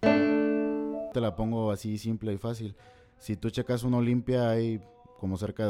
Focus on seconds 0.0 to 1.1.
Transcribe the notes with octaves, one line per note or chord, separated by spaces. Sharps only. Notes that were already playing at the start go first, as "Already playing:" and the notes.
A3 D4